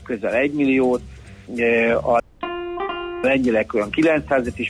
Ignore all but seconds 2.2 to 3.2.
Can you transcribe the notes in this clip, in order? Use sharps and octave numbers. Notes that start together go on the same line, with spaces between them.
F4
G4
F4